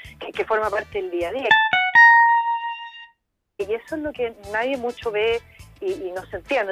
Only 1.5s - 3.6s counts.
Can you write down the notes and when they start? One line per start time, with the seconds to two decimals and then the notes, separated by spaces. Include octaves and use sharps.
1.51 A5
1.73 F#5
1.95 A#5